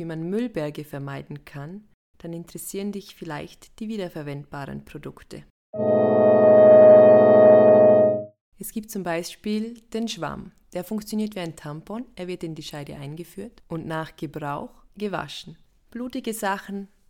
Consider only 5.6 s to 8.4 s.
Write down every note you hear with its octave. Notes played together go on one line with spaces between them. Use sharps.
G#2 B2 A3 D#5